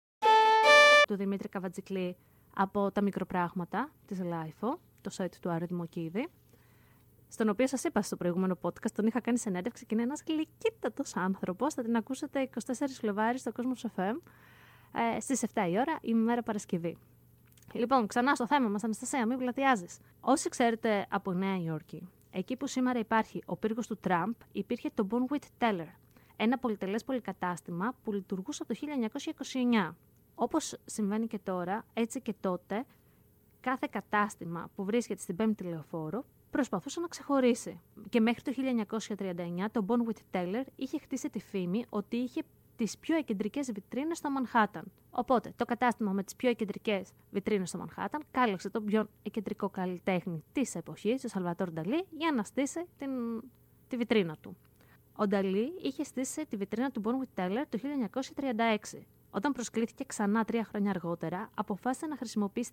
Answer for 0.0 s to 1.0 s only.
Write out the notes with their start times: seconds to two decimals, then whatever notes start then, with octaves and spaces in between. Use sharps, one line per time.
0.24 A4
0.66 D5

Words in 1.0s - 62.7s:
του Δημήτρη Καβατζικλή από τα μικροπράγματα της LiFO, το site του Άρη Δημοκίδη, στον οποίο σας είπα στο προηγούμενο podcast, τον είχα κάνει συνέντευξη και είναι ένας γλυκύτατος άνθρωπος, θα την ακούσετε 24 Φλεβάρι στο Cosmos FM, ε, στις 7 η ώρα, ημέρα Παρασκευή. Λοιπόν, ξανά στο θέμα μας, Αναστασία, μην πλατιάζεις. Όσοι ξέρετε από Νέα Υόρκη, εκεί που σήμερα υπάρχει ο πύργος του Τραμπ, υπήρχε το Bonwit Teller, ένα πολυτελές πολυκατάστημα που λειτουργούσε από το 1929. Όπως συμβαίνει και τώρα, έτσι και τότε, κάθε κατάστημα που βρίσκεται στην πέμπτη λεωφόρο προσπαθούσε να ξεχωρίσει. Και μέχρι το 1939 το Bonwit Teller είχε χτίσει τη φήμη ότι είχε τις πιο εκεντρικές βιτρίνες στο Μανχάταν. Οπότε το κατάστημα με τις πιο εκεντρικές βιτρίνες στο Μανχάταν κάλεσε τον πιο εκεντρικό καλλιτέχνη της εποχής, τον Σαλβατόρ Νταλή, για να στήσει την, τη βιτρίνα του. Ο Νταλή είχε στήσει τη βιτρίνα του Bonwit Teller το 1936. Όταν προσκλήθηκε ξανά τρία χρόνια αργότερα, αποφάσισε να χρησιμοποιήσει